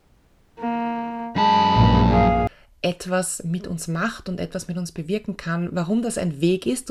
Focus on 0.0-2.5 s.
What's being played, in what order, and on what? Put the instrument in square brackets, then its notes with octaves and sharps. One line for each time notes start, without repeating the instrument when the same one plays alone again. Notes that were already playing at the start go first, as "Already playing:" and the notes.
[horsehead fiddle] A#3
[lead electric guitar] F#2 A5 [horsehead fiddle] G#3 B5
[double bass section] A#1 G2 A#2
[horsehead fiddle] G#4 F5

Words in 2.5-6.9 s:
etwas mit uns macht und etwas mit uns bewirken kann, warum das ein Weg ist